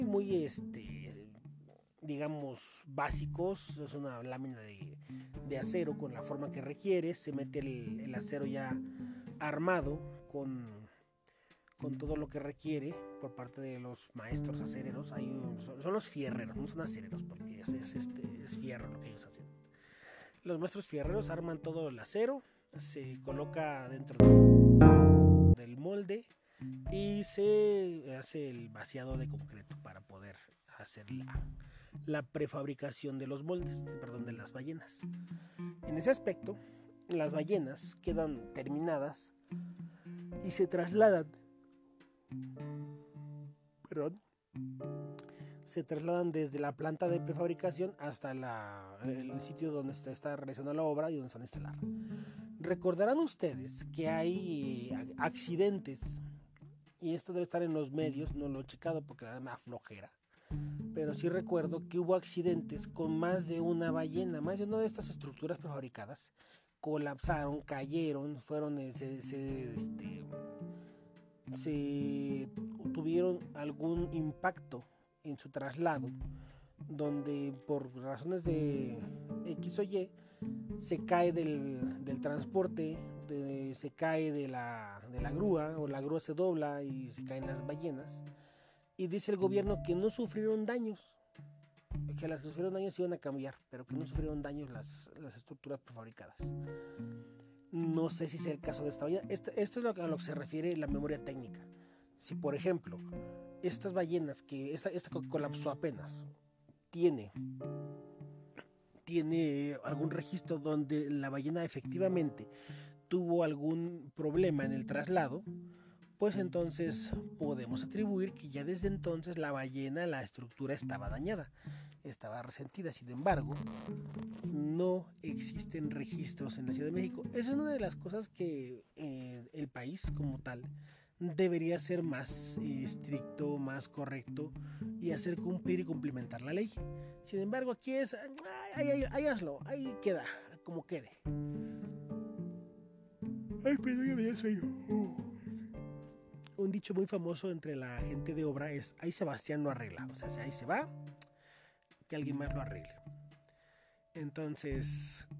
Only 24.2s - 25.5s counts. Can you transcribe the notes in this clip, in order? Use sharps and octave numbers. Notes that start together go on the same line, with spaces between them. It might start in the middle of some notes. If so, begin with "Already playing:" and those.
Already playing: A#1 A#2 G#3 C4
F#1 F2 D#3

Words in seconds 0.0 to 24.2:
muy, este, digamos, básicos. Es una lámina de, acero con la forma que requiere. Se mete el, acero ya armado con, con todo lo que requiere por parte de los maestros acereros. Son, los fierreros, no son acereros porque es, es, este, es fierro lo que ellos hacen. Los maestros fierreros arman todo el acero, se coloca dentro